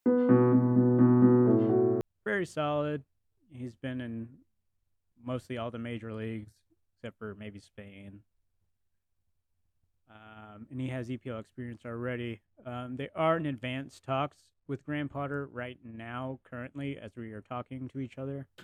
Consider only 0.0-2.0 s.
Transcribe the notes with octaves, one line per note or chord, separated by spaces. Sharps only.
B3
B2
B2
B2
B2
B2
A2
F#4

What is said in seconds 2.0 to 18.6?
very solid. He's been in mostly all the major leagues except for maybe Spain. Um, and he has EPL experience already. Um, they are in advanced talks with Graham Potter right now, currently, as we are talking to each other.